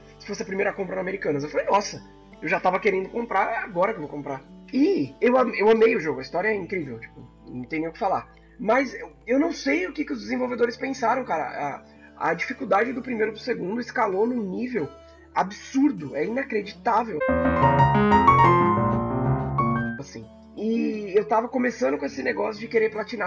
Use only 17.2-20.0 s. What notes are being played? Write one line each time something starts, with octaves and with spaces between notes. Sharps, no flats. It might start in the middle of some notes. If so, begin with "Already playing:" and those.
Already playing: C5
E2
E2
C6
C#3 A#5
C#2 A#5
G#3
F2 A#5
F1 C#6
A#5
F3 C6
G#2
A#1
A#1
C3
C#2
C#2
A#2 C#6
G6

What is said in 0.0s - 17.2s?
Se fosse a primeira compra no Americanas. Eu falei, nossa, eu já tava querendo comprar, é agora que eu vou comprar. E eu, eu amei o jogo, a história é incrível, tipo, não tem nem o que falar. Mas eu, eu não sei o que, que os desenvolvedores pensaram, cara a dificuldade do primeiro pro segundo escalou num nível absurdo, é inacreditável